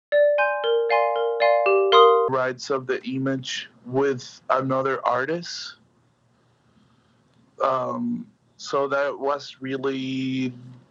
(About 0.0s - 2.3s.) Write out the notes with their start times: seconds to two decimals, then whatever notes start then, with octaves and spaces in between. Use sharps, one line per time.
0.12 D5
0.38 G#5 C6 G6
0.64 A#4
0.89 D5 F5 G#5 C6
1.16 A#4
1.40 D5 F5 G#5 C6
1.66 G4
1.92 A#4 F5 C6 D#6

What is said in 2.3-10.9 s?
rights of the image with another artist. Um so that was really